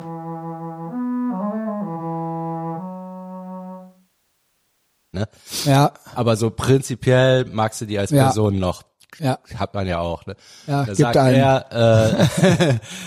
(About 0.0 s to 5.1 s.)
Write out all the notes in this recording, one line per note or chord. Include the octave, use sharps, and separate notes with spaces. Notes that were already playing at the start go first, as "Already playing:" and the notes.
Already playing: E3
B3
F#3
G#3
A3
G#3
E3
E3
F#3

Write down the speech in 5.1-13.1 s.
ne? Ja, Aber so prinzipiell magst du die als Ja. Person noch. ja. Hat man ja auch, ne? Ja, da gibt sagt einen. er,